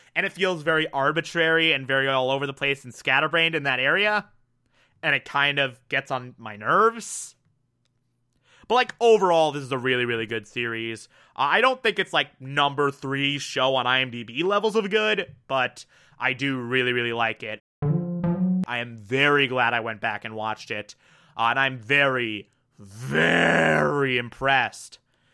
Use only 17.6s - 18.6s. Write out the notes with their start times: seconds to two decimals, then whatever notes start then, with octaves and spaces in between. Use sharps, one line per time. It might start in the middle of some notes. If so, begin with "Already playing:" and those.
17.82 D3
17.90 F3
18.24 F3
18.34 F#3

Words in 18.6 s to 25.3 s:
I am very glad I went back and watched it. Uh, and I'm very, very impressed